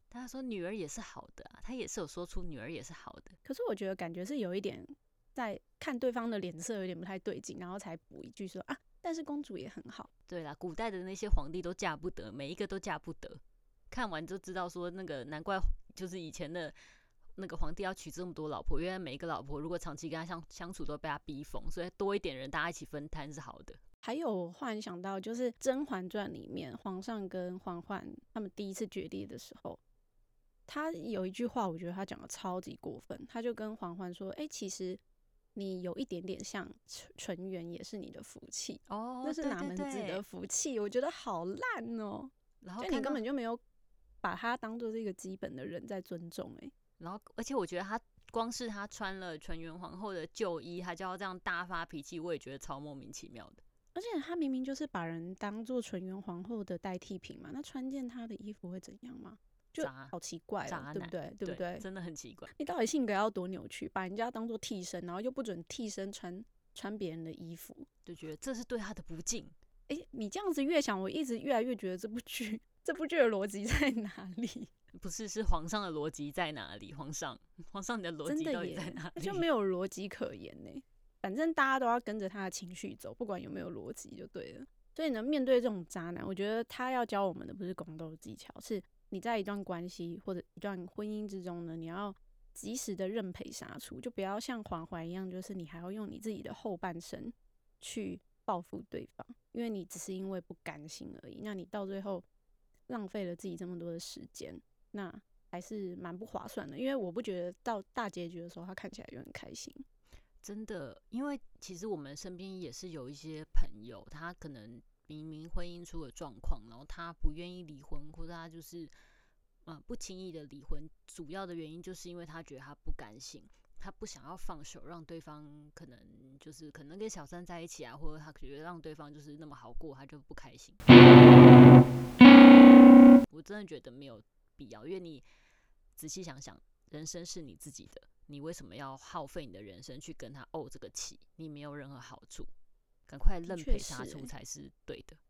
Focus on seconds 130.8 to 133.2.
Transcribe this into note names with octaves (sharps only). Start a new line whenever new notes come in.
C3 B3 C4 D4 F4 F#4
B3 C#4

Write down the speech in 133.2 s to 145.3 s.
我真的觉得没有必要，因为你仔细想想，人生是你自己的，你为什么要耗费你的人生去跟他怄这个气？你没有任何好处。赶快认赔杀出才是对的。